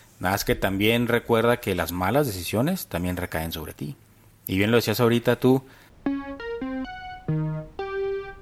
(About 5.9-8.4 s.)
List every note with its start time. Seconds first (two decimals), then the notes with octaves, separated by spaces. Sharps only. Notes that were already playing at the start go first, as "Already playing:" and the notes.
6.06 C#4
6.40 A#4
6.61 C4
6.85 F#5
7.28 D#3
7.79 G4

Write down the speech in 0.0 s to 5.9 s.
Nada más que también recuerda que las malas decisiones también recaen sobre ti. Y bien lo decías ahorita tú,